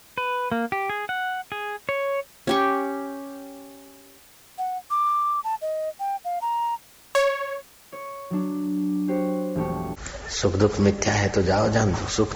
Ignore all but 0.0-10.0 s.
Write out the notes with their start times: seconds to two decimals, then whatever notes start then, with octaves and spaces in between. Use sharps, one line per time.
0.18 B4
0.52 A#3
0.72 G4
0.89 G#4
1.09 F#5
1.52 G#4
1.89 C#5
2.47 C#4 G4 C#6
4.58 F#5
4.90 D6
5.44 A5
5.62 D#5
6.00 G5
6.25 F5
6.42 A#5
7.15 C#5
7.92 C#5
8.31 F#3 D4
9.08 F#4 G4 C5 C#5
9.55 E1 A#1 A3 G4 C#6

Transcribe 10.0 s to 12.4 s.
सुख दुख मिथ्या है तो जाओ, जान दो। सुख